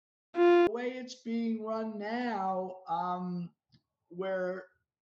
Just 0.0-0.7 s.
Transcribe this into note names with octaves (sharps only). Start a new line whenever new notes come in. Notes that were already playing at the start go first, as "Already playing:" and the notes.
F4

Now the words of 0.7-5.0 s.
way it's being run now, um, where